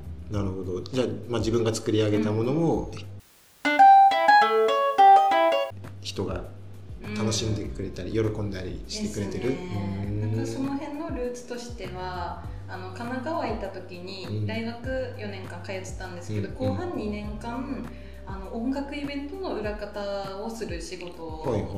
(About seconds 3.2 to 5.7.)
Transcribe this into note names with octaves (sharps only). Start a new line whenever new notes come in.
D4
G5
E4
G#5
A3
C#5
G4
D#5
E4
C#5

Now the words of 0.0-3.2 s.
なるほど。じゃあ、まあ、自分が作り上げたものも